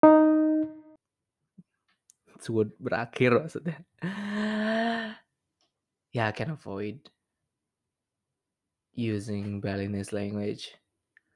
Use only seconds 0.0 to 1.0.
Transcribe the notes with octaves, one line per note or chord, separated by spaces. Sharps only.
D#4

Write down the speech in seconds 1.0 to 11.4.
Sudah berakhir maksudnya. Ya, I can avoid using Balinese language.